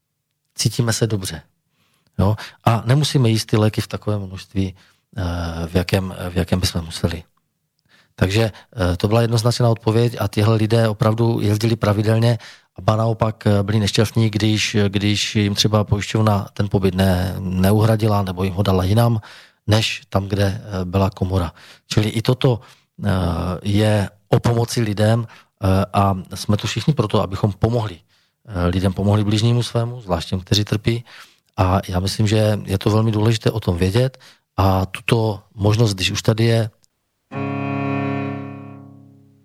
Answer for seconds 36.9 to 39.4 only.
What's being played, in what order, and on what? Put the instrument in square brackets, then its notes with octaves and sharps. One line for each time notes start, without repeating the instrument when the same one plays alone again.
[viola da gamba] G#2 C#3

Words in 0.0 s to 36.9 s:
Cítíme se dobře. Jo? A nemusíme jíst ty léky v takovém množství, e, v jakém, v jakém bychom museli. Takže e, to byla jednoznačná odpověď a tyhle lidé opravdu jezdili pravidelně a ba naopak eh, byli nešťastní, když, když jim třeba pojišťovna ten pobyt ne, neuhradila nebo jim ho dala jinam, než tam, kde eh, byla komora. Čili i toto eh, je o pomoci lidem a jsme tu všichni proto, abychom pomohli lidem, pomohli blížnímu svému, zvlášť těm, kteří trpí. A já myslím, že je to velmi důležité o tom vědět a tuto možnost, když už tady je,